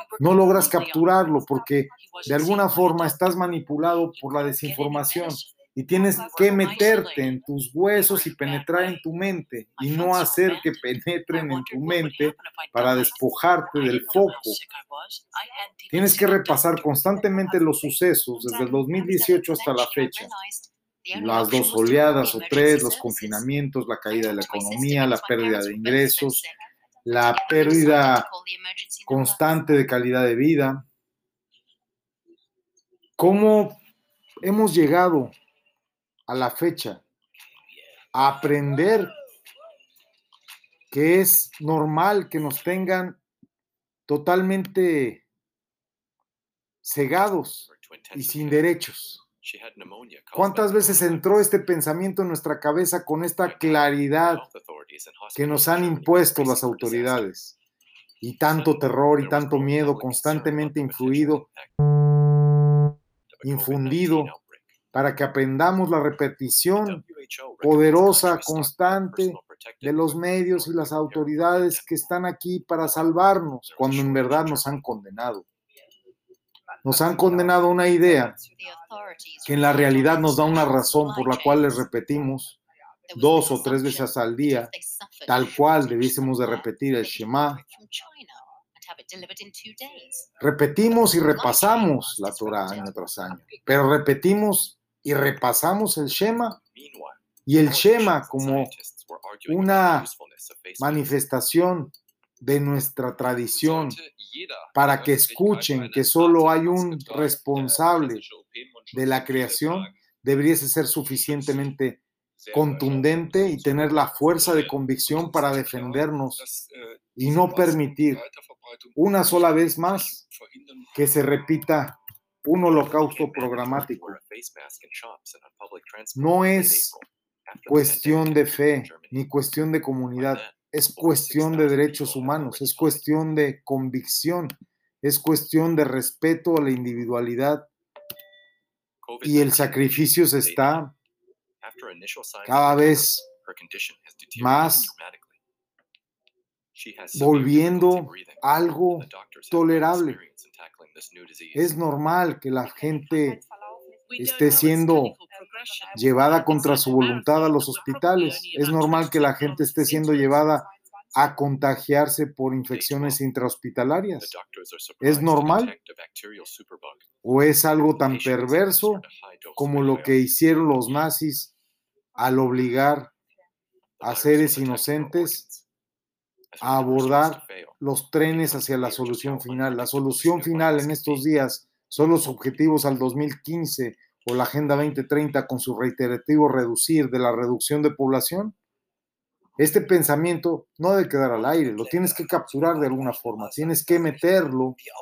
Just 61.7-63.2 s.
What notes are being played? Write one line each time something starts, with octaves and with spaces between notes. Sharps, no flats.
D3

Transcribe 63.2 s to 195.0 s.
infundido, para que aprendamos la repetición poderosa, constante de los medios y las autoridades que están aquí para salvarnos, cuando en verdad nos han condenado. Nos han condenado a una idea que en la realidad nos da una razón por la cual les repetimos dos o tres veces al día, tal cual debiésemos de repetir el Shema. Repetimos y repasamos la Torah año tras año, pero repetimos y repasamos el Shema. Y el Shema como una manifestación de nuestra tradición para que escuchen que solo hay un responsable de la creación, deberíase ser suficientemente contundente y tener la fuerza de convicción para defendernos y no permitir una sola vez más que se repita un holocausto programático. No es cuestión de fe ni cuestión de comunidad, es cuestión de derechos humanos, es cuestión de convicción, es cuestión de respeto a la individualidad. Y el sacrificio se está cada vez más volviendo algo tolerable. Es normal que la gente esté siendo llevada contra su voluntad a los hospitales. Es normal que la gente esté siendo llevada a contagiarse por infecciones intrahospitalarias. ¿Es normal? ¿O es algo tan perverso como lo que hicieron los nazis al obligar a seres inocentes a abordar los trenes hacia la solución final. La solución final en estos días son los objetivos al 2015 o la Agenda 2030 con su reiterativo reducir de la reducción de población. Este pensamiento no debe quedar al aire, lo tienes que capturar de alguna forma, tienes que meterlo